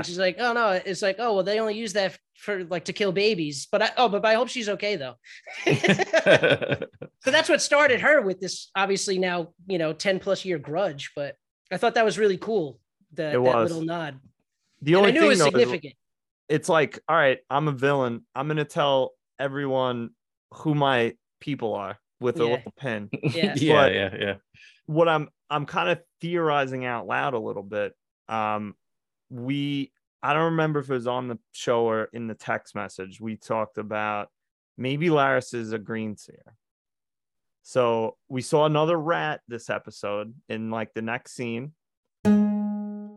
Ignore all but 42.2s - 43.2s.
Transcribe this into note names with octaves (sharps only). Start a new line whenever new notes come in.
G#3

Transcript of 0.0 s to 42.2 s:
and she's like, oh no, it's like, oh well, they only use that for like to kill babies. But I oh, but I hope she's okay though. so that's what started her with this obviously now you know 10 plus year grudge. But I thought that was really cool. The, It that little nod. the And only I knew thing it was though, is significant. it's like, all right, I'm a villain. I'm gonna tell everyone who my people are with a little pen. Yeah. yeah, But- yeah, yeah. what I'm I'm kind of theorizing out loud a little bit. Um, we I don't remember if it was on the show or in the text message. We talked about maybe Larys is a green seer. So we saw another rat this episode in like the next scene.